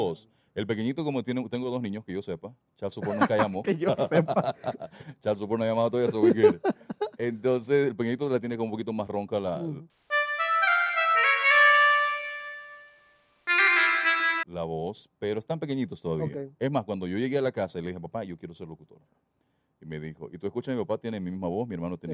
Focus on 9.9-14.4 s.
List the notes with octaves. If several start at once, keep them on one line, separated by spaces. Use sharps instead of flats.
D5
E5
G5
F5
E5
A#4
C#5
C#5
D5
F4
G4
F4
E4
E4
E4